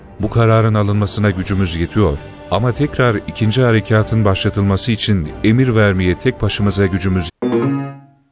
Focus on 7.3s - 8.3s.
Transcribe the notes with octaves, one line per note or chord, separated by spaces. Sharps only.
B2
A#2
C#3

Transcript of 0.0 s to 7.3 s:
Bu kararın alınmasına gücümüz yetiyor. Ama tekrar ikinci harekatın başlatılması için emir vermeye tek başımıza gücümüz